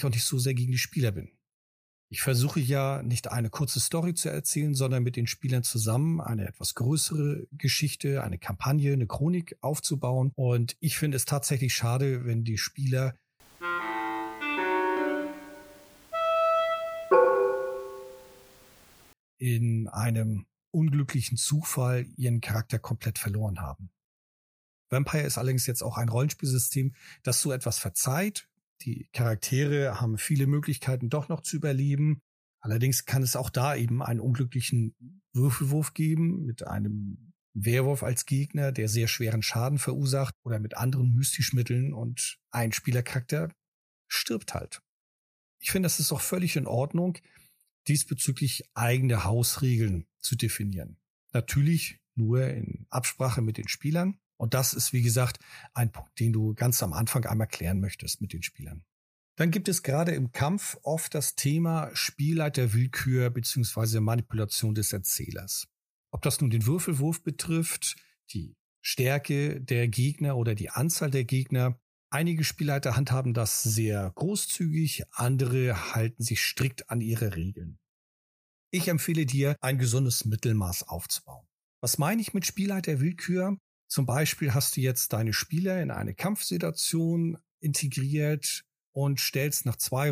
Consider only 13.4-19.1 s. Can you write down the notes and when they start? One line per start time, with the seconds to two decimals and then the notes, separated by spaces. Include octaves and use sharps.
13.62 F3
13.79 A2
14.41 D4
14.57 F#3 D#4 G4 A#5
14.96 D4 D5 F#6
16.13 E5
17.11 G4 B4 C5 G#5 A5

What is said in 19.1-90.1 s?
in einem unglücklichen Zufall ihren Charakter komplett verloren haben. Vampire ist allerdings jetzt auch ein Rollenspielsystem, das so etwas verzeiht. Die Charaktere haben viele Möglichkeiten, doch noch zu überleben. Allerdings kann es auch da eben einen unglücklichen Würfelwurf geben mit einem Werwolf als Gegner, der sehr schweren Schaden verursacht oder mit anderen Mystischmitteln und ein Spielercharakter stirbt halt. Ich finde, das ist auch völlig in Ordnung, diesbezüglich eigene Hausregeln zu definieren. Natürlich nur in Absprache mit den Spielern. Und das ist, wie gesagt, ein Punkt, den du ganz am Anfang einmal klären möchtest mit den Spielern. Dann gibt es gerade im Kampf oft das Thema Spielleiterwillkür beziehungsweise Manipulation des Erzählers. Ob das nun den Würfelwurf betrifft, die Stärke der Gegner oder die Anzahl der Gegner Einige Spielleiter handhaben das sehr großzügig, andere halten sich strikt an ihre Regeln. Ich empfehle dir, ein gesundes Mittelmaß aufzubauen. Was meine ich mit Spielleiterwillkür? Zum Beispiel hast du jetzt deine Spieler in eine Kampfsituation integriert und stellst nach zwei